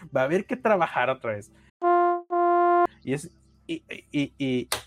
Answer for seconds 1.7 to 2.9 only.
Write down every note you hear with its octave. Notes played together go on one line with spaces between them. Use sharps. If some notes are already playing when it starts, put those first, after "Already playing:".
F4
F4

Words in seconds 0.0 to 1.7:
Va a haber que trabajar otra vez.